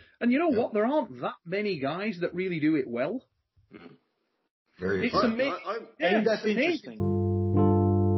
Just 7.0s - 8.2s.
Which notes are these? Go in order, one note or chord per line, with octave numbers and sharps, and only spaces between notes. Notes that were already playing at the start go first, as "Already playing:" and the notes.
Already playing: G2 D3 G3 F4 A4
G2 D3 G3 F4 A4